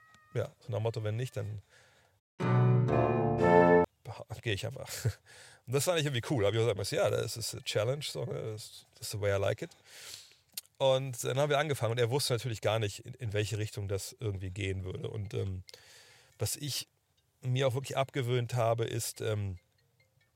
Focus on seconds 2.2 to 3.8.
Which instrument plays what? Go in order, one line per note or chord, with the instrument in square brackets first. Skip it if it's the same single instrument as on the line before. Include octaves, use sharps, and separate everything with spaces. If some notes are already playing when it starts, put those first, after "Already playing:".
[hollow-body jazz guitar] B2 D3 F#3
[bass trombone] D2 [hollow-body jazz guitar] A#2 F4
[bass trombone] F2 [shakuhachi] A4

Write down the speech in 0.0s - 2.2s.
ja, so nach dem Motto, wenn nicht, dann